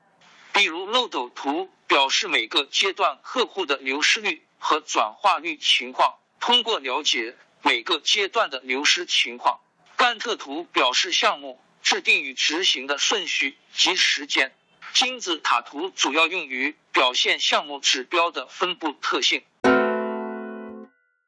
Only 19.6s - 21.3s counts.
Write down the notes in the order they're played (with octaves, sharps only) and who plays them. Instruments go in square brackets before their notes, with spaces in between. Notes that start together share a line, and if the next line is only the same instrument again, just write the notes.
[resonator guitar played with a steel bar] A3 C4 F#4 [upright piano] B4 E5 F6